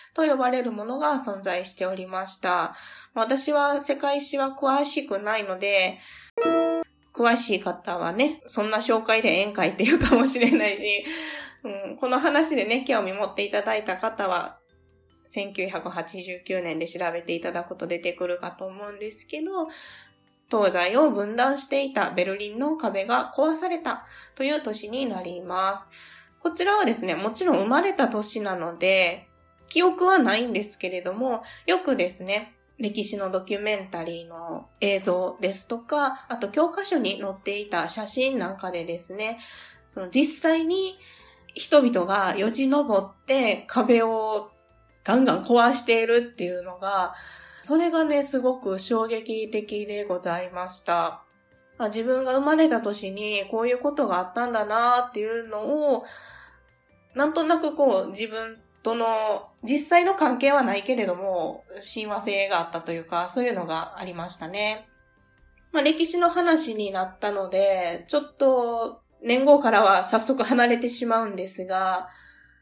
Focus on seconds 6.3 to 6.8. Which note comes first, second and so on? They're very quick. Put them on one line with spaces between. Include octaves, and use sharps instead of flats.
A#4 E5 E4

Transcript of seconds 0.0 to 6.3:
と呼ばれるものが存在しておりました。私は世界史は詳しくないので、